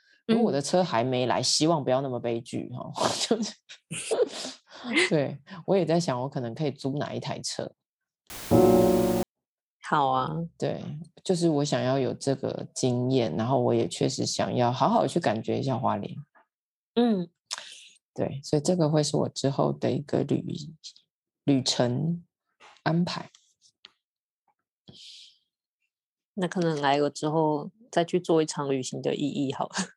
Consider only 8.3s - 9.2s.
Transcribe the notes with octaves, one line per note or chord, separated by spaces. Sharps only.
B1 A#2 F#3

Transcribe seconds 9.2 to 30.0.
好啊，对，就是我想要有这个经验，然后我也确实想要好好去感觉一下花莲。嗯，对，所以这个会是我之后的一个旅旅程安排。那可能来了之后再去做一场旅行的意义好了。